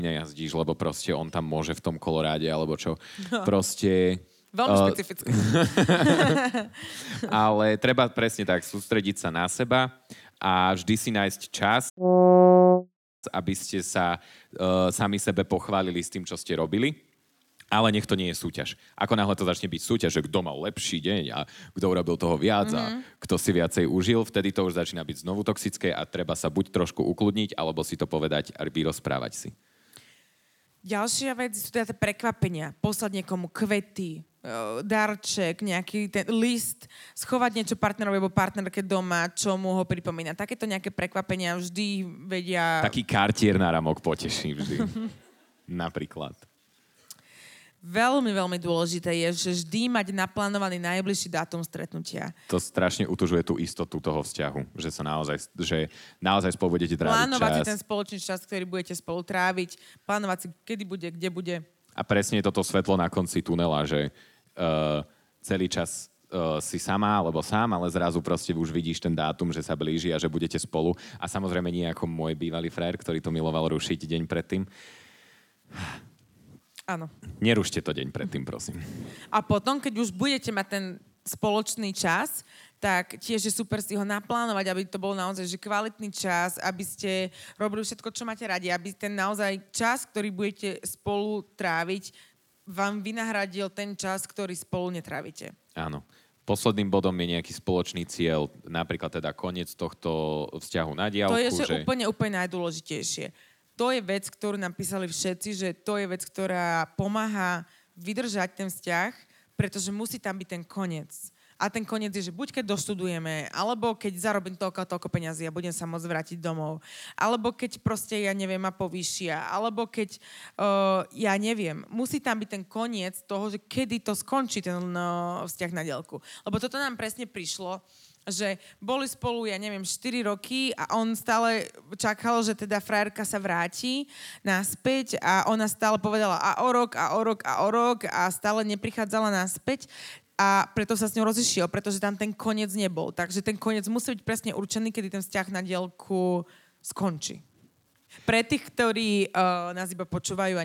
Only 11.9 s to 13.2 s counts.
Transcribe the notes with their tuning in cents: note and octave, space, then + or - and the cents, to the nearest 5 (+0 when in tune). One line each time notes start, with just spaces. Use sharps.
F#3 -35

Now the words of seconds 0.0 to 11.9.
nejazdíš, lebo proste on tam môže v tom koloráde, alebo čo. No. Proste... Veľmi uh, špecifické. ale treba presne tak sústrediť sa na seba a vždy si nájsť čas,